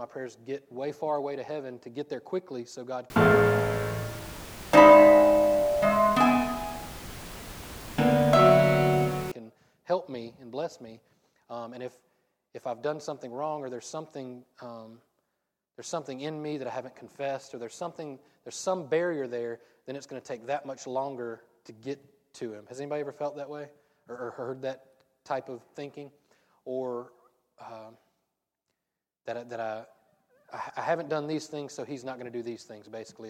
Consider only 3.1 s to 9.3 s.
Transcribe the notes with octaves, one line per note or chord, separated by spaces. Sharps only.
A1 G#3 A3 F5 A5 F6
C3 G#3 D#4 D5 F5 G#5 A5 B5
G#3 D#5 E5 C6
B3 G#5
D3 A#3 B3
F#3 E5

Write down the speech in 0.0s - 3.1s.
my prayers get way far away to heaven to get there quickly so God